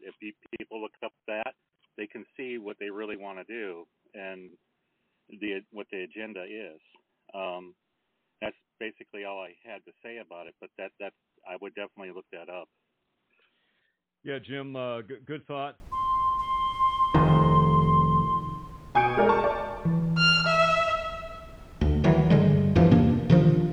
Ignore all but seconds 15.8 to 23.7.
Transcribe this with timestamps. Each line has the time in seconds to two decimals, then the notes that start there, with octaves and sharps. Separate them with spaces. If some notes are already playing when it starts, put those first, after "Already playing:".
15.92 C6
16.39 C6
17.14 F1 D#3
18.95 B2 G#5 D#6 G6 C#7 D7
19.17 G#3 A#4 D5
19.29 A5 C#6
19.44 D5
19.85 E3
20.18 F6
20.47 E5
21.81 D2
22.04 D#3 E3 F#3
22.30 G2 D3 G3 G#3
22.76 E2 G2 E3 F3
22.91 C3 A#3 D4
23.30 C3 D#3 F3 D4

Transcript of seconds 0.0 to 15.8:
If people look up that, they can see what they really want to do and the what the agenda is. Um, that's basically all I had to say about it. But that that's I would definitely look that up. Yeah, Jim, uh, g- good thought.